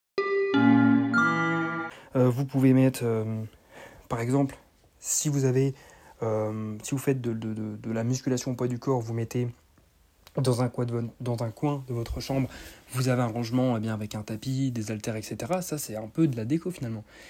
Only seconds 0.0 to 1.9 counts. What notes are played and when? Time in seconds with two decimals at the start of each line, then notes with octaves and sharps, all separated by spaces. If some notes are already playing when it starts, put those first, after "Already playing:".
0.18 G4
0.54 A#2 C#4
1.14 E3 D6 F6